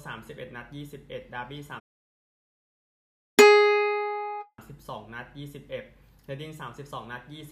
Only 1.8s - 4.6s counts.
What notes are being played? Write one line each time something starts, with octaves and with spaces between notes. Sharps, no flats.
G#4